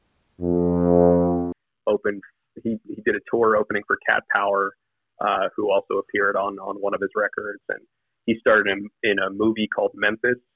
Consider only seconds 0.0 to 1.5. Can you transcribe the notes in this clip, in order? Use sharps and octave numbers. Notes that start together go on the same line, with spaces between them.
F2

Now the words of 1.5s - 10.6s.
Opened. He he did a tour opening for Cat Power uh, who also appeared on on one of his records, and he starred in in a movie called Memphis,